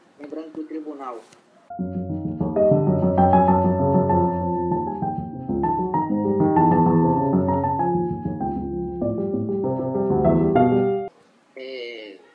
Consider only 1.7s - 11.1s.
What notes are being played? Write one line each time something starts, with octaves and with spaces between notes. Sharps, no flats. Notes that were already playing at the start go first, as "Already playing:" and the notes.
Already playing: F5
F#2
F#2
D#3
D#2
D#2
G3 D#5
D3
F#2
F#2
F#2 G5
F#2 G#5
F#2 A5
F#2
C#3
F#2
F2 A5
F2
F2
F2
D#2 A5
G3 G#5
D#2 G5
D#2
C3
C#2
D#3 A5
F#3
D#3 A#5
G#2
G3
D#3
E2 A5
E2 A5
E2
C3
C#3
F#2
C#3 A#5
C#3 A5
F3 G#5
D#2
D#2
D#2
C#2 G5
C#2
F3
F3
A2 D5
G3
A2
G3
C3
C3
G3
D2
E2 E5
G3
B2 F5
G3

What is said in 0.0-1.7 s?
Lembrando que o Tribunal,